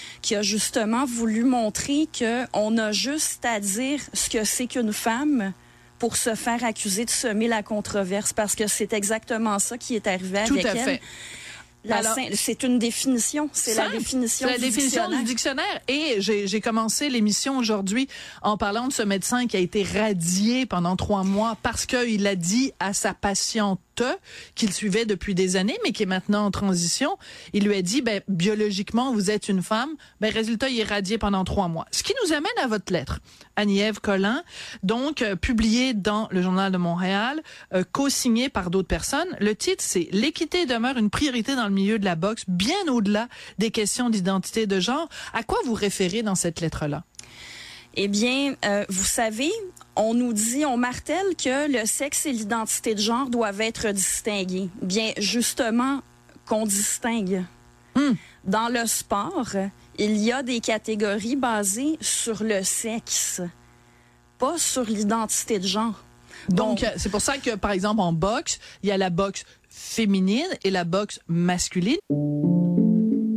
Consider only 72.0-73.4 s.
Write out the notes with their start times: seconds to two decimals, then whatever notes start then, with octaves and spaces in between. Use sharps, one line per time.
72.10 D3
72.43 F3
72.77 A3
73.11 A3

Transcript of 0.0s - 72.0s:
qui a justement voulu montrer que on a juste à dire ce que c'est qu'une femme pour se faire accuser de semer la controverse parce que c'est exactement ça qui est arrivé Tout avec à elle. Fait. C'est une définition, c'est la définition, la du, définition dictionnaire. du dictionnaire. Et j'ai commencé l'émission aujourd'hui en parlant de ce médecin qui a été radié pendant trois mois parce qu'il a dit à sa patiente qu'il suivait depuis des années, mais qui est maintenant en transition. Il lui a dit, ben, biologiquement, vous êtes une femme. Ben, résultat, il est radié pendant trois mois. Ce qui nous amène à votre lettre, Annie-Ève Collin, donc euh, publiée dans le Journal de Montréal, euh, co-signée par d'autres personnes. Le titre, c'est L'équité demeure une priorité dans le milieu de la boxe, bien au-delà des questions d'identité de genre. À quoi vous référez dans cette lettre-là? Eh bien, euh, vous savez, on nous dit, on martèle que le sexe et l'identité de genre doivent être distingués. Bien, justement, qu'on distingue. Hmm. Dans le sport, il y a des catégories basées sur le sexe, pas sur l'identité de genre. Donc, c'est pour ça que, par exemple, en boxe, il y a la boxe féminine et la boxe masculine.